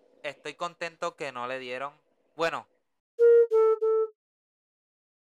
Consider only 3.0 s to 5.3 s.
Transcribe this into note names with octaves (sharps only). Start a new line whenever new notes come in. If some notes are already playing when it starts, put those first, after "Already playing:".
A#4
A4
A4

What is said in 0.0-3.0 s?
estoy contento que no le dieron. Bueno,